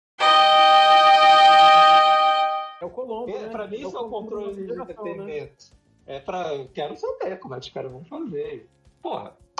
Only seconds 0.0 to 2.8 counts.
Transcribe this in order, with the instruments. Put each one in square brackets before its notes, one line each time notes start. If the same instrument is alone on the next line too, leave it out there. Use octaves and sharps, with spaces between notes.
[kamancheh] D#5 G5